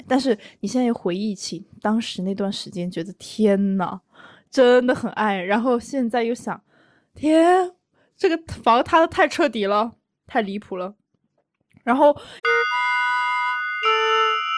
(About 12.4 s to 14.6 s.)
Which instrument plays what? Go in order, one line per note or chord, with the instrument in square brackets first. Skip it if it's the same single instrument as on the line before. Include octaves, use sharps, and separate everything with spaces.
[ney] A#4 [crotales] D#6 F#6 C7
[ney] B5
[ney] A4 [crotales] E6 D7 F7